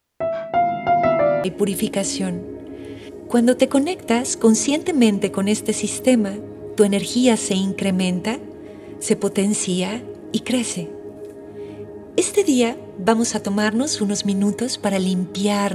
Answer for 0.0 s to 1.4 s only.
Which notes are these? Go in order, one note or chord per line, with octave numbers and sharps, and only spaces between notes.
E5
F5
F5
E5
D5